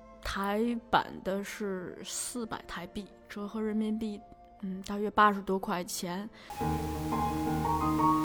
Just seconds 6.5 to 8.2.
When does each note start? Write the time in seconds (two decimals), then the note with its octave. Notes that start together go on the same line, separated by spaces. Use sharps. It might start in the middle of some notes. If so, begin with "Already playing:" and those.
Already playing: G#5
6.60 D#2
6.77 D#2
6.95 D#3
7.12 D#2 G#5 C6
7.29 D#3
7.46 D#2
7.64 D#2 A#5 C#6
7.80 D#3 C6 D#6
7.98 D#3 A#5 C#6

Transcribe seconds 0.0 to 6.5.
台版的是四百台币，折合人民币。嗯，大约八十多块钱，